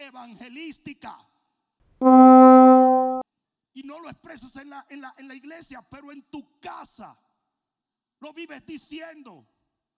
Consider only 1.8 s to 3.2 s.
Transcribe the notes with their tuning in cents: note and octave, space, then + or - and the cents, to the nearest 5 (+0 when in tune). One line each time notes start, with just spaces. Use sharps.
C4 -25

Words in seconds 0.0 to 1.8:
evangelística